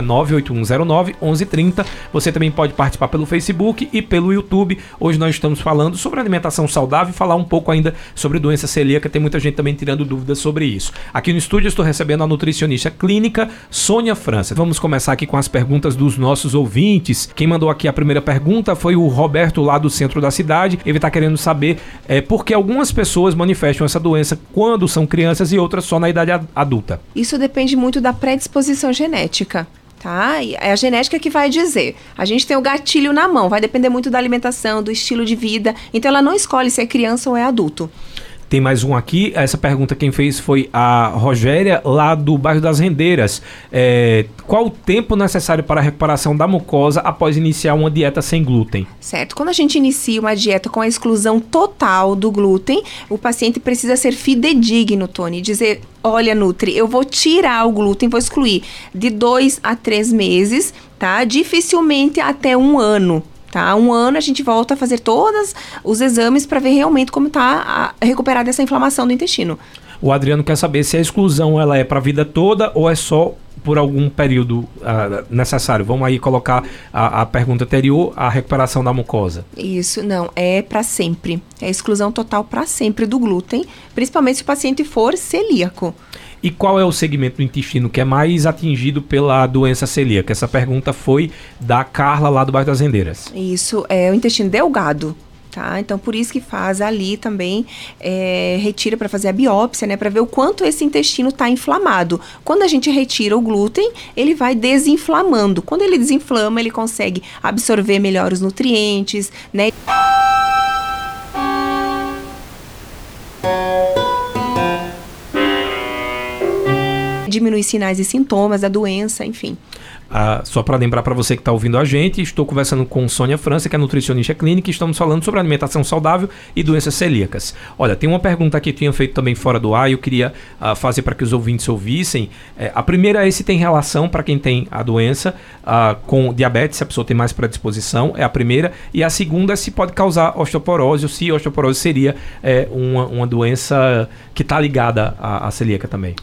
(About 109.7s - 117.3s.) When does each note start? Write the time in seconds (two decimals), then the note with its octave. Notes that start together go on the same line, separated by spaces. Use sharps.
109.87 G5 E6
111.34 C#4 G4
113.44 F#3
113.96 B4
114.35 B3
114.56 F3
115.34 C#3 C4 D4 G4
115.62 B2
116.41 F4 G4 C#5
116.66 C#3 G4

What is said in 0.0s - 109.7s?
98109 1130. Você também pode participar pelo Facebook e pelo YouTube. Hoje nós estamos falando sobre alimentação saudável e falar um pouco ainda sobre doença celíaca. Tem muita gente também tirando dúvidas sobre isso. Aqui no estúdio estou recebendo a nutricionista clínica Sônia França. Vamos começar aqui com as perguntas dos nossos ouvintes. Quem mandou aqui a primeira pergunta foi o Roberto lá do centro da cidade. Ele está querendo saber é, por que algumas pessoas manifestam essa doença quando são crianças e outras só na idade adulta. Isso depende muito da predisposição genética tá? É a genética que vai dizer. A gente tem o gatilho na mão, vai depender muito da alimentação, do estilo de vida. Então ela não escolhe se é criança ou é adulto. Tem mais um aqui. Essa pergunta quem fez foi a Rogéria, lá do bairro das Rendeiras. É, qual o tempo necessário para a recuperação da mucosa após iniciar uma dieta sem glúten? Certo. Quando a gente inicia uma dieta com a exclusão total do glúten, o paciente precisa ser fidedigno, Tony. Dizer, olha, Nutri, eu vou tirar o glúten, vou excluir de dois a três meses, tá? Dificilmente até um ano tá? Um ano a gente volta a fazer todos os exames para ver realmente como está recuperada essa inflamação do intestino. O Adriano quer saber se a exclusão ela é para a vida toda ou é só por algum período uh, necessário. Vamos aí colocar a, a, pergunta anterior, a recuperação da mucosa. Isso, não, é para sempre. É exclusão total para sempre do glúten, principalmente se o paciente for celíaco. E qual é o segmento do intestino que é mais atingido pela doença celíaca? Essa pergunta foi da Carla lá do bairro das Rendeiras. Isso, é o intestino delgado. Tá? Então, por isso que faz ali também, é, retira para fazer a biópsia, né? Para ver o quanto esse intestino está inflamado. Quando a gente retira o glúten, ele vai desinflamando. Quando ele desinflama, ele consegue absorver melhor os nutrientes, né?